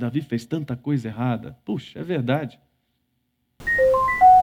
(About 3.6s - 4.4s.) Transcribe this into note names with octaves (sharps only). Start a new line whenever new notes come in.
A#6
C5
C6
B6
F#5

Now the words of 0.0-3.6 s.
Davi fez tanta coisa errada. Puxa, é verdade.